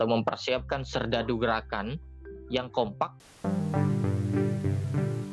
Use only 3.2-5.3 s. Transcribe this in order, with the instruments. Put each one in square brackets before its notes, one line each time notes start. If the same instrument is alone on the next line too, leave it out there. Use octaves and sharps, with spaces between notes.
[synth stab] G2 [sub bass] F3
[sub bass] D#3
[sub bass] G#2 [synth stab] D3 G3
[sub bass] A#2
[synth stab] G2
D3 G3
[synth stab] G2 [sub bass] C3
[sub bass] C3
[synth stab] D3 G3
[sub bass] A#2